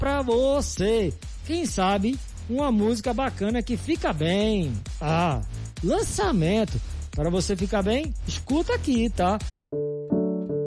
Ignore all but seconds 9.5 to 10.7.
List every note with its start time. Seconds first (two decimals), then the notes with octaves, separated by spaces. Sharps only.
9.72 D3
10.10 F#3 A3 D4
10.49 D3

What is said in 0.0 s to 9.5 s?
para você. Quem sabe uma música bacana que fica bem. Ah, lançamento. Para você ficar bem, escuta aqui, tá?